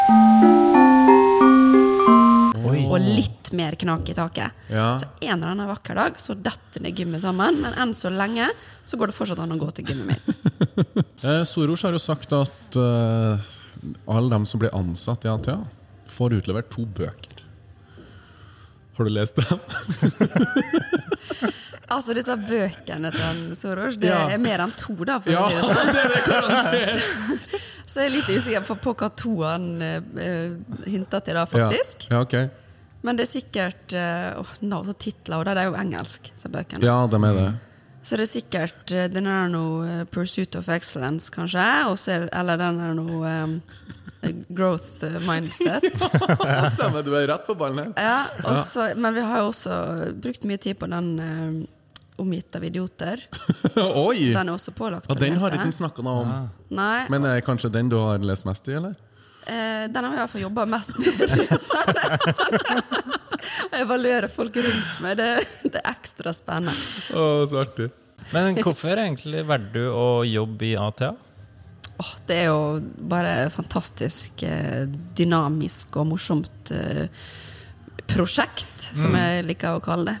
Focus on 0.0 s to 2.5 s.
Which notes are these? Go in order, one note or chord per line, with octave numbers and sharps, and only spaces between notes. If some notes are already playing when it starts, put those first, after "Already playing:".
Already playing: G5
A3
D4 F4
C4 A5
G4 A#5
C4 D6
G4
D6
A#3 C6